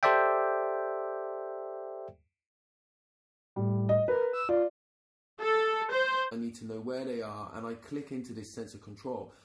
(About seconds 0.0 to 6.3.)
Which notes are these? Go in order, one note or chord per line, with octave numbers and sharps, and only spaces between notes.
G4 A4 C5 D5 E5 G5
A2 G3
D#5
A#4 B4
E6
F4 D5
A4
C5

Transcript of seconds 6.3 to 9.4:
I need to know where they are, and I click into this sense of control.